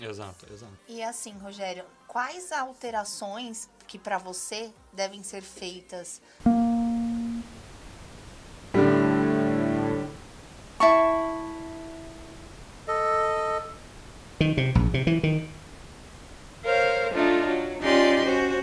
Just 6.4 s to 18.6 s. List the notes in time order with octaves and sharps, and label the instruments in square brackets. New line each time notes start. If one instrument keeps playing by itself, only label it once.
[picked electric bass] A#3
[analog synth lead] A2 [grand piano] D3 G3
[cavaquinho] E4 A5 C#6
[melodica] A4 D#5
[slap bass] D#3
C3
A#1
C3
E3
D#3
[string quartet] A#4 C5 C#5 F5
A3 D4 D#4 F4
F#3
C#4 D#4 F4 G4 D5 C6
C#4 F#4 C5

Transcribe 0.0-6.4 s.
Exato, exato. E assim, Rogério, quais alterações que para você devem ser feitas